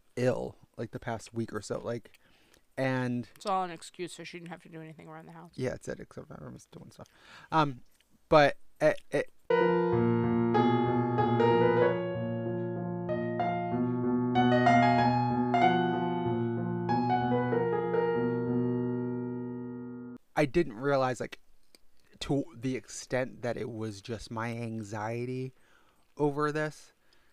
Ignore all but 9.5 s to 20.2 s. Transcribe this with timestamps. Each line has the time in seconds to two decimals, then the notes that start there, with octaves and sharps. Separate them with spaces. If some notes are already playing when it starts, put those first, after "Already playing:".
Already playing: F3 A#4 B4
9.61 F3
9.92 A#2
10.24 A#2
10.54 B2 G#4
10.86 B2
11.18 A#2 G#4
11.40 A#4
11.51 F3
11.61 B4
11.77 B4
11.82 F3 C#5
12.14 A#2
12.46 F3
12.76 F3
13.08 A#2 D#5
13.39 F3 F5
13.71 B2
14.03 B2
14.35 B2 F#5
14.52 D#5
14.66 B2 F5
14.82 G#5
14.98 B2 G#5
15.30 B2
15.54 F5
15.62 F3 F#5
15.93 F3
16.25 A#2
16.57 F3
16.89 B2 G#5
17.10 F#5
17.21 B2
17.31 B4
17.52 F3 A#4
17.72 G#4
17.83 F3
17.94 A#4
18.15 B2
18.46 B2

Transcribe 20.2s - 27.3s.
I didn't realize like to the extent that it was just my anxiety over this,